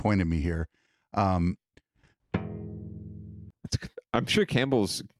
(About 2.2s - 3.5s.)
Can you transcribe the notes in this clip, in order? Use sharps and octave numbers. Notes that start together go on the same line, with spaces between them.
E2 G#2 B2 D#3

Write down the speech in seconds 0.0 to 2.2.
pointed me here. Um,